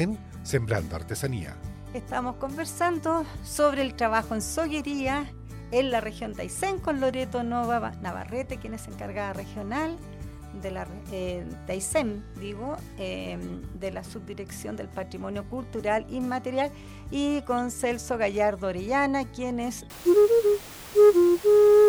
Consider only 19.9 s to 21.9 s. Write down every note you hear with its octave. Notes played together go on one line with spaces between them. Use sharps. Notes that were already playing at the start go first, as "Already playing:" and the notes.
F4
G#4
A#4
G#4
G#4
F4
G#4